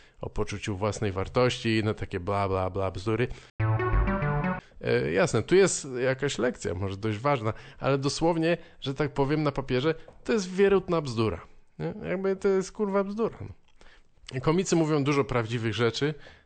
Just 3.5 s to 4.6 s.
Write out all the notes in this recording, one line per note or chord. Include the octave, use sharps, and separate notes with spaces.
A2
F#4
G1
G3
D3
F#3